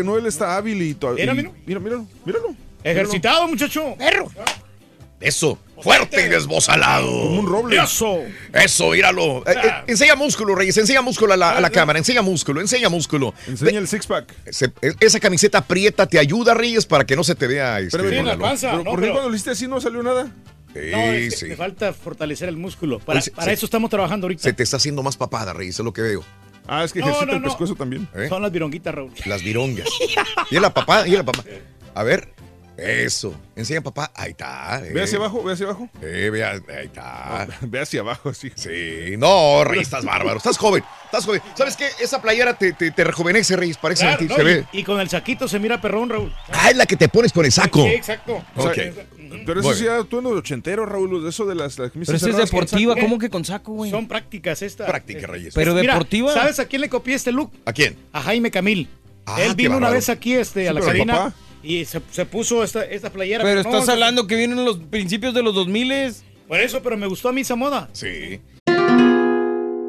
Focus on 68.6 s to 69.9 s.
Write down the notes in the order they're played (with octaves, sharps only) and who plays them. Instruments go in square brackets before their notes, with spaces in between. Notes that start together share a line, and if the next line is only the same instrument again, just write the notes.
[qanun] F4
G4
B3
G#4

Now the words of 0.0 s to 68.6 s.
no, él está hábil y mira. mira, míralo, míralo. Ejercitado, muchacho. Perro. Eso, fuerte y desbozalado. Como un roble. Eso. Eso, míralo. Eh, eh, enseña músculo, Reyes, enseña músculo a la, a la cámara, enseña músculo, enseña músculo. Enseña el six-pack. Eh, esa camiseta aprieta te ayuda, Reyes, para que no se te vea este, Pero, con la lona. pero ¿por qué cuando lo hiciste así no salió nada? Sí, No, es que sí. me falta fortalecer el músculo. Para, Oye, se- para se- eso estamos trabajando ahorita. Se te está haciendo más papada, Reyes, es lo que veo. Ah, es que ejercita no, el no. pescuezo también. ¿Eh? Son las vironguitas, Raúl. Las virongas. Y es la papá, y la papá. A ver, eso. Enseña papá. Ahí está. Ve eh. hacia abajo, ve hacia abajo. Eh, ve a- ahí está. Ve hacia abajo, sí. Sí, no, Reyes, estás bárbaro. Estás joven, estás joven. ¿Sabes qué? Esa playera te, te, te rejuvenece, Reyes. Parece Claro, no, se y, ve. y con el saquito se mira perrón, Raúl. Ah, es la que te pones con el saco. Sí, exacto. Ok. Pero eso sí, tú en los ochentero, Raúl, eso de las, las camisas Pero esa es deportiva. ¿cómo que con saco, güey? Son prácticas estas. Práctica, Reyes. Pero Mira, deportiva. ¿Sabes a quién le copié este look? ¿A quién? A Jaime Camil. Ah, Él vino una vez aquí este, a la cabina papá. Y se, se puso esta, esta playera. Pero estás hablando que vienen en los principios de los 2000 Por eso, pero me gustó a mí esa moda. Sí.